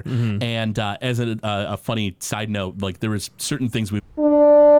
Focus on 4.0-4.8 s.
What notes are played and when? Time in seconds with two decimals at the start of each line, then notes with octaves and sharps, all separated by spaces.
4.20 D4